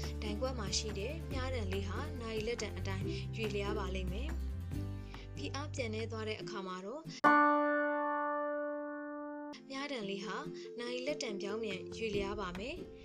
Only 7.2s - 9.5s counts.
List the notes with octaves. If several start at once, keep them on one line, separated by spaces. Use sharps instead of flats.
D4 C#6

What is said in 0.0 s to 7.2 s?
တိုင်ခွက်မှာရှိတဲ့မြားတန်လေးဟာနိုင်လက်တန်အတိုင်းရွေလျားပါလိမ့်မယ်။ဖိအားပြန်နေသွားတဲ့အခါမှာတော့